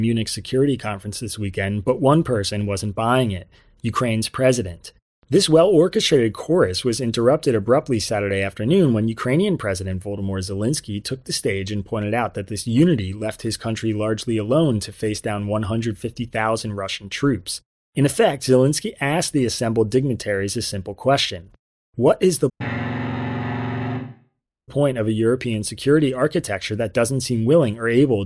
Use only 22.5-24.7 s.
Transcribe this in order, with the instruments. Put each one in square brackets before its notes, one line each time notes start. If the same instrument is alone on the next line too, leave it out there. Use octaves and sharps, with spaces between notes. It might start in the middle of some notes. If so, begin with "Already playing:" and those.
[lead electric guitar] A#2 C#3